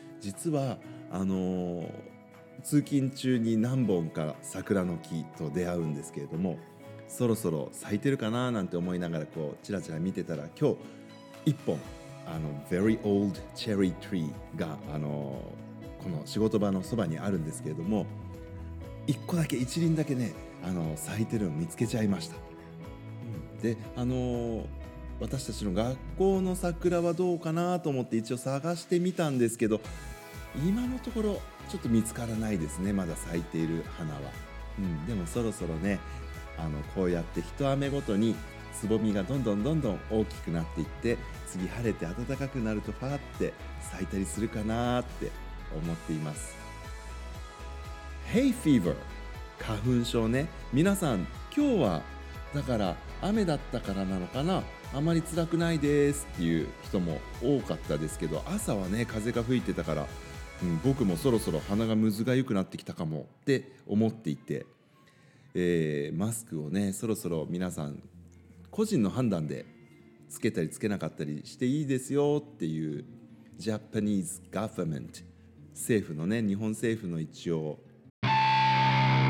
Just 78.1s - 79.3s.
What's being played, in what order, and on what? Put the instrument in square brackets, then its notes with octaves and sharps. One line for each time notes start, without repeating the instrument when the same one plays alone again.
[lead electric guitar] C2 A5